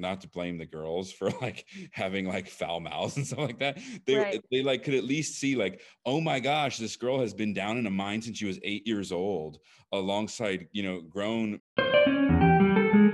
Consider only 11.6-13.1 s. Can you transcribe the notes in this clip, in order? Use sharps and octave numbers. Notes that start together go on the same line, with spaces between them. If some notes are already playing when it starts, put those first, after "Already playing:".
C5
D5
C#4
E2
G4
G3
A4
G#3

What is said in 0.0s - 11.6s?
not to blame the girls for like having like foul mouths and stuff like that they right. they like could at least see like oh my gosh this girl has been down in a mine since she was eight years old alongside you know grown